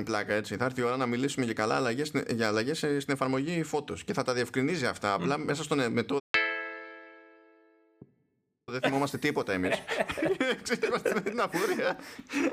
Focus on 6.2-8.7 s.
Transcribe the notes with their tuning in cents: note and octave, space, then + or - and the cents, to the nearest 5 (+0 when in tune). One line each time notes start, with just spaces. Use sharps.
E4 +0 A4 -15 C5 +0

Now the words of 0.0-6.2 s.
πλάκα, έτσι. Θα έρθει η ώρα να μιλήσουμε για καλά αλλαγές, για αλλαγές στην εφαρμογή φώτος και θα τα διευκρινίζει αυτά. Απλά μέσα στον μετό